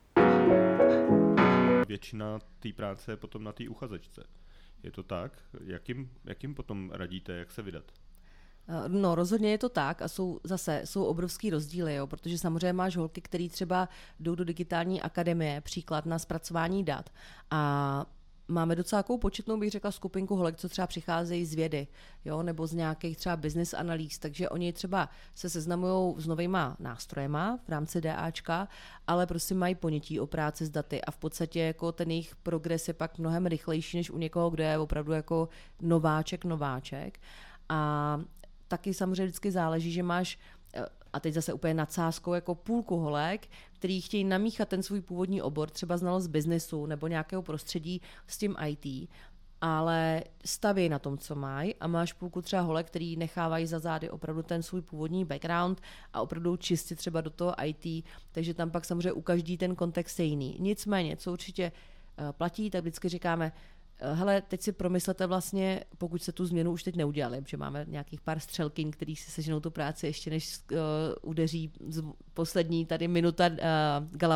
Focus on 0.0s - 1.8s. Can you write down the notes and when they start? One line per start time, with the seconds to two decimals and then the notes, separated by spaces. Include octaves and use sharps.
0.17 G#2 C#3 F#3 B3 F#4
0.47 F#3 E4 C#5
0.78 B3 E4 G#4 C#5
1.08 E3 G#3 C#4
1.37 F#2 B2 F#3 B3 G#4 B4
1.68 B4